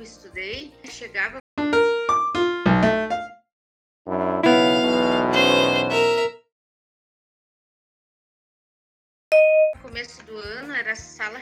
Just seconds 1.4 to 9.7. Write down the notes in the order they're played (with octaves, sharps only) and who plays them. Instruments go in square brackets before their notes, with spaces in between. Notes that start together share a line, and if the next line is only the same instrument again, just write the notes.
[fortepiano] D4
A#4
D6
F4
B1
A3
F5
[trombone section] F#2 D4 E4
[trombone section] B1 C#3 [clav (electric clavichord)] B3 E4 [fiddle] F5
[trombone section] B1 E2 B2
[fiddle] C#4 C5
A#4 E5
[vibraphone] D#5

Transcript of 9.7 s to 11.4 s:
começo do ano, era sala